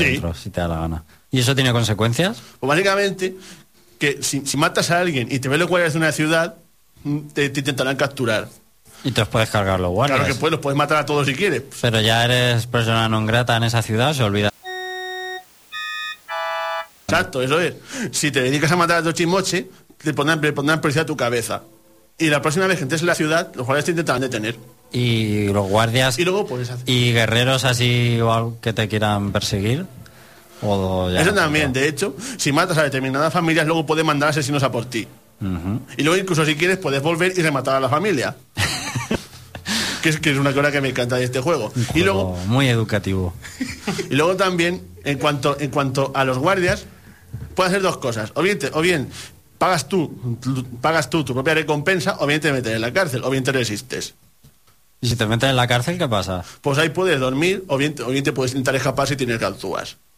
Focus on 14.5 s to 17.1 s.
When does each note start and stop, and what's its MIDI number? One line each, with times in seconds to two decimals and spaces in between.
14.65 15.36 66
14.65 15.36 94
15.73 16.12 87
15.73 16.12 93
15.73 16.12 94
16.29 16.80 76
16.29 16.80 80
16.29 16.80 81
16.29 16.80 83
16.29 16.80 86
16.29 16.80 90